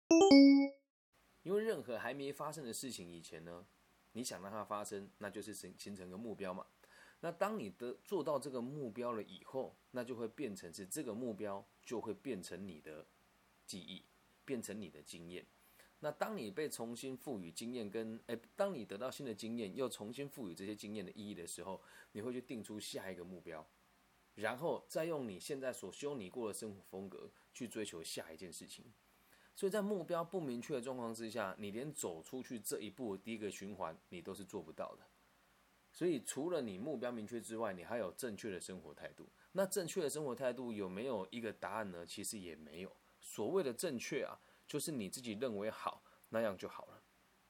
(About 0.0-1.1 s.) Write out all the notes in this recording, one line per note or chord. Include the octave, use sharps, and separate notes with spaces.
E4
G4
C#4